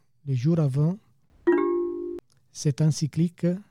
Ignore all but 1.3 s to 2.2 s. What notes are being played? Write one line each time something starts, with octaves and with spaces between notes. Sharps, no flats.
F4
D4
G4